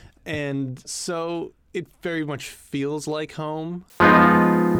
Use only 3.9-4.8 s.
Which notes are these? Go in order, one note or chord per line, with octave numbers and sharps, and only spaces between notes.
F3 G#3 B3 D#4 F4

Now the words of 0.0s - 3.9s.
and so it very much feels like home.